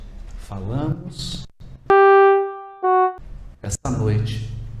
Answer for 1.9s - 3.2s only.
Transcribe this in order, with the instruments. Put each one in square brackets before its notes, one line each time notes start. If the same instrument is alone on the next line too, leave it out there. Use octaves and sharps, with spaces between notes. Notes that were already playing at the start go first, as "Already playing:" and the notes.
Already playing: [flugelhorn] G4
F#4